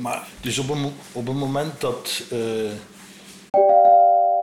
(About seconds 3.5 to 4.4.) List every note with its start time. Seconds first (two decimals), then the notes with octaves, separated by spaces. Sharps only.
3.54 G4 D5 G5
3.69 F5
3.85 F5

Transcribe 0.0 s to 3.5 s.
Maar dus op een, op een moment dat uh,